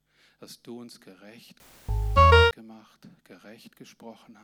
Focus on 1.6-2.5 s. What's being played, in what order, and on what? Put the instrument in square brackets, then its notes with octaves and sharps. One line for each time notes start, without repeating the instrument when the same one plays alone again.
[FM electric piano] G#1
[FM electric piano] E2 [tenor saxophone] C#5
[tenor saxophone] A#4